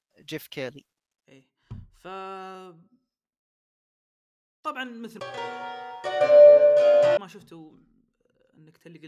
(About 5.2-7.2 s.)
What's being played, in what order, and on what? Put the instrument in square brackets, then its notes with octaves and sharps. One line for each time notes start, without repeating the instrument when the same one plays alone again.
[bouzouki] G4 C#5
B3 A#4
F#4 D5 F#5
D3 C4 D5
B3 C4 F4 G#4
E3 F3 A3 D4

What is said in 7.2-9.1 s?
ما شفتوا النكته اللي